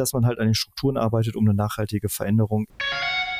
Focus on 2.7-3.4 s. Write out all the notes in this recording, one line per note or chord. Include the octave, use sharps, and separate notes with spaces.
C#5
F5
F#5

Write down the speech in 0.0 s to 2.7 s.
dass man halt an den Strukturen arbeitet, um eine nachhaltige Veränderung